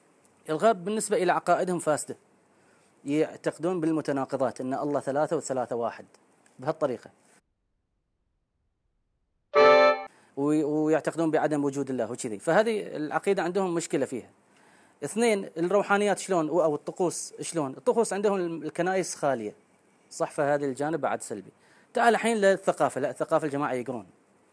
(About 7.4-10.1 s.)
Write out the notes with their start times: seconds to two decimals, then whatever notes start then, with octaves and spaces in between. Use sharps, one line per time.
9.56 C4 G4 A4 D5